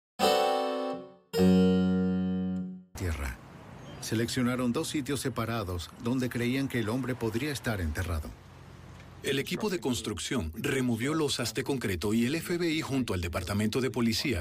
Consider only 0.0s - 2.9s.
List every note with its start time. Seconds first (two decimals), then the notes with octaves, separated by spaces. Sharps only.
0.20 B3 C4 D4 F#4 A4
1.34 F#2 A#4